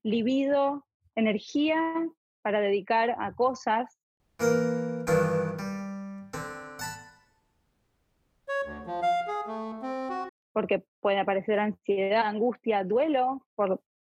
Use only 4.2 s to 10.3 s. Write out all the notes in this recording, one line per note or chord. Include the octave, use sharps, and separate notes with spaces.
E3 A#3 A#4 F5
G2 D#3 E3 D4 E4 F4
G3
D3 C4
F#5 A5 B5
C#5
D2
F3
F5
G#4
A3
C4
F#4